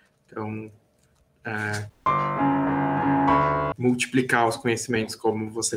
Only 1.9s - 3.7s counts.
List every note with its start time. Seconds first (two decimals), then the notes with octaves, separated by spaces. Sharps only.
2.06 G1 C6 D6
2.37 F#2 C#3
2.67 G1
2.97 F#2
3.02 C#3
3.27 D2 B5 C#6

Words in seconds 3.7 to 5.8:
multiplicar os conhecimentos, como você